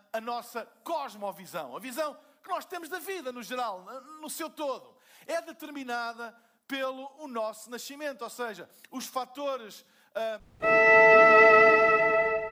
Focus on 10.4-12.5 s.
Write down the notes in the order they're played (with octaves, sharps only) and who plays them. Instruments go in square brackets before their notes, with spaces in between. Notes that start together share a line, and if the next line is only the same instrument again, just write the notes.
[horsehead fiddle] A4 E5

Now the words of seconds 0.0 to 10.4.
a nossa cosmovisão. A visão que nós temos da vida no geral, no seu todo. É determinada pelo o nosso nascimento, ou seja, os fatores uh,